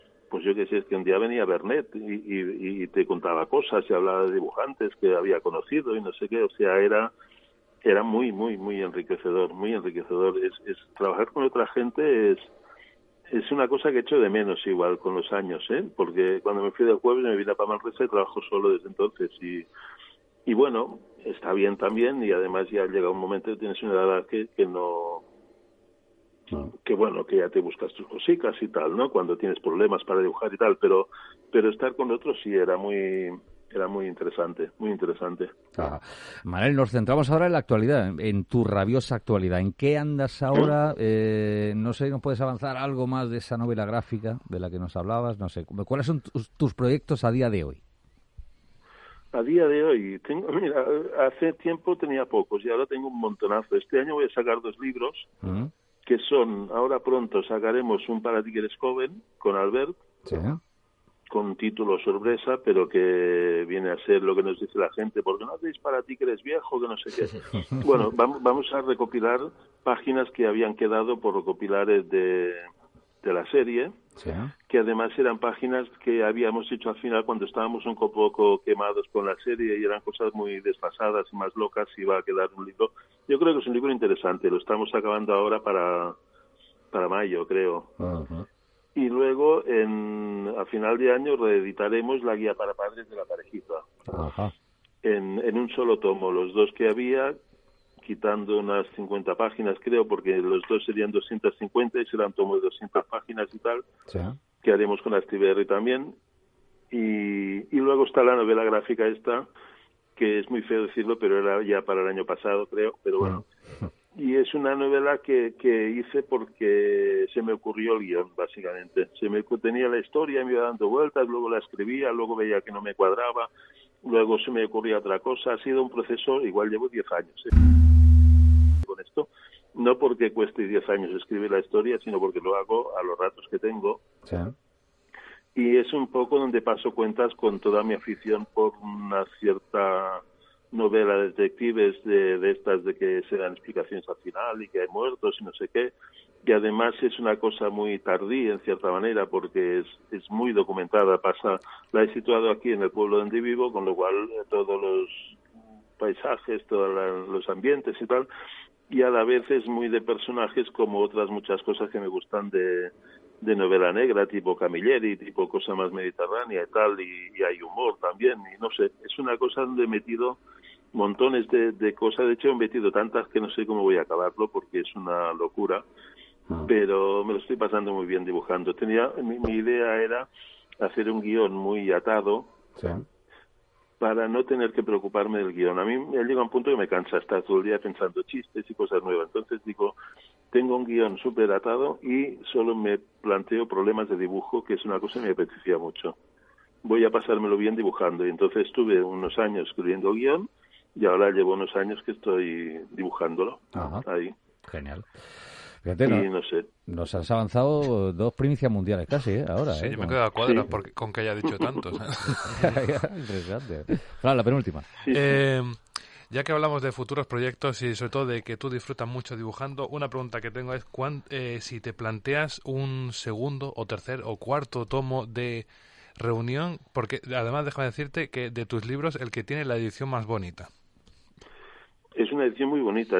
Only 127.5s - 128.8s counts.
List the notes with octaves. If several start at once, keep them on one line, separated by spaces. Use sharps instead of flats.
D#2 B3